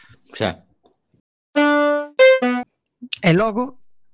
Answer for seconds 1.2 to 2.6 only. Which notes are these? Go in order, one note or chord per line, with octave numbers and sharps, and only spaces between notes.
D4
C5
B3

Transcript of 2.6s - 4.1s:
E logo,